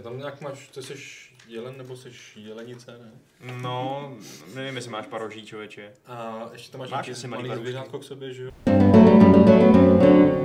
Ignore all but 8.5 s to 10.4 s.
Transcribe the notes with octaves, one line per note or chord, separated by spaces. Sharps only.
G2 C4
B3
F#3 A3
G3
F#2 G3
G3
F#3 A3
B3
F#2 C4
D3 F#3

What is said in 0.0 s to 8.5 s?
Tam nějak máš, to jsi jelen nebo jsi jelenice, ne? No, nevím, jestli máš paroží, člověče. A ještě tam máš, Máš nějaký malý zvířátko k sobě, že jo?